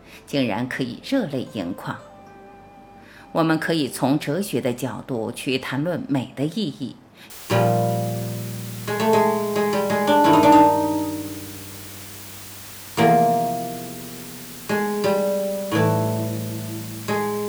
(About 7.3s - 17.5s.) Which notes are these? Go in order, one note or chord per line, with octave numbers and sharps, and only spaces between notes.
A#2 F3 G3
G#3
A3
G#3
G#3
G3
G#3
D4
G2 D#3 E4
D#4
D4
D#4
E2 C3 F3 A#3
G#3
G3
A2 E3
G#3